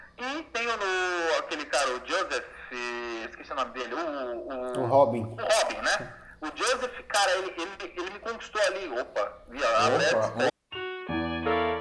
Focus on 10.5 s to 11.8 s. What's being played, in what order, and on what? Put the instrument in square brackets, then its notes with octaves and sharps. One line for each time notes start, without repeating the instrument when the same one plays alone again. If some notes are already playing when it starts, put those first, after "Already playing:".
[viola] F#4 [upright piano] F7
[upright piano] E2 E3 [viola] D5 G#5
[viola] E4 D5 [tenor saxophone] A4 [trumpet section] A#4 C#5 F5